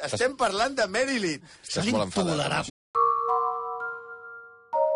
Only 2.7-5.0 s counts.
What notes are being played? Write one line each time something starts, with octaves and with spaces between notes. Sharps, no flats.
A#4 C#6 D6 E6
F#5 B5 C6 D6 E6
F6
C#5 D#5 A#5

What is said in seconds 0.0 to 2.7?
Estem parlant de Marilyn! Estàs molt enfadat.